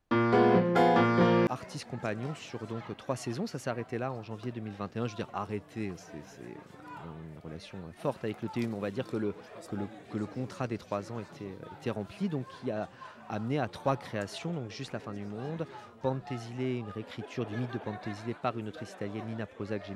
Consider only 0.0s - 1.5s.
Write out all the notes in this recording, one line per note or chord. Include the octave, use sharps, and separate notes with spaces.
A#2
G#3 B3 F4
F3
B3 F4 G#4
A#2
F3 A#3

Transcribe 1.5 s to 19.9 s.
artiste compagnon sur donc trois saisons. Ça s'est arrêté là en janvier 2021. Je veux dire arrêté, c'est une relation forte avec le TU, mais on va dire que le, contrat des trois ans était, rempli, donc qui a amené à trois créations, donc juste la fin du monde, Pantésilé, une réécriture du mythe de Pantésilé par une autrice italienne, Nina Prosa, que j'ai